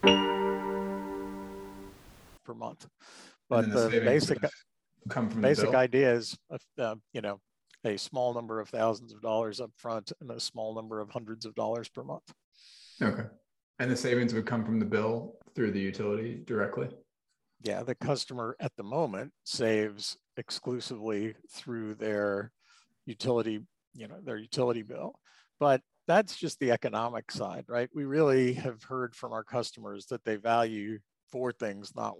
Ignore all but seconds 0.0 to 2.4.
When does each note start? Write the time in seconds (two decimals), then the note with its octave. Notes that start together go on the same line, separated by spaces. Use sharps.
0.03 G3 D4 A#4 F7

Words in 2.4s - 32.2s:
per month. But the, the basic come from basic idea is uh, you know a small number of thousands of dollars up front and a small number of hundreds of dollars per month. Okay. And the savings would come from the bill through the utility directly yeah, the customer at the moment saves exclusively through their utility, you know, their utility bill. But that's just the economic side, right? We really have heard from our customers that they value four things, not